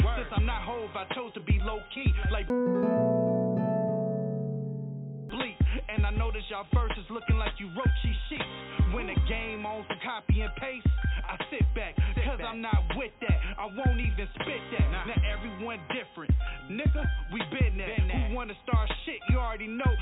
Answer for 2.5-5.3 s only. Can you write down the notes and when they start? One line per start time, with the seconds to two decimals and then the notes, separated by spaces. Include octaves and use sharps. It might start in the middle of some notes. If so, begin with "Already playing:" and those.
Already playing: B3 B4
2.65 F#3 A4
2.75 G#4
2.82 A3 A4
2.96 B2
3.27 D4
3.56 C#3 A3 A4
3.87 C#3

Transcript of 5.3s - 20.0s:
Bleek. And I notice y'all verses looking like you wrote cheat sheets. When the game on some copy and paste, I sit back, cause I'm not with that. I won't even spit that. Now everyone different. Nigga, we been there. Who wanna start shit? You already know